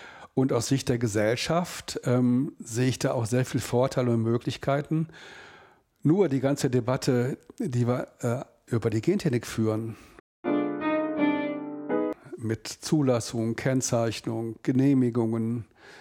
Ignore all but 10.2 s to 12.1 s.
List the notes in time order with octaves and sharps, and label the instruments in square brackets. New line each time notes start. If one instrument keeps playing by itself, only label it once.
[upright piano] D3 G#3 B3 F4 [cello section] D4 D5
[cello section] D#4 D#5
[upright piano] D3 G3 C4 D#4 [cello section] D4 D5
[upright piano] B3 D#4 G#4 B4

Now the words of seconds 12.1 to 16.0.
mit Zulassung, Kennzeichnung, Genehmigungen,